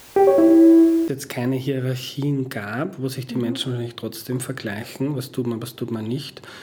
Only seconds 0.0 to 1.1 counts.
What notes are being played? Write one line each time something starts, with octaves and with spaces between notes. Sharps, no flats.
G4
C#5
E4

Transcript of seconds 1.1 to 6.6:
jetzt keine Hierarchien gab, wo sich die. Menschen wahrscheinlich trotzdem vergleichen, was tut man, was tut man nicht.